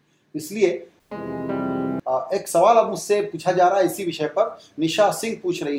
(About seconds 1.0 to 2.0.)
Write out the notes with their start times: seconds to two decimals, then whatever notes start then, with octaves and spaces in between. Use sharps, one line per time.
1.11 F2 C3 E3 G#3
1.49 G3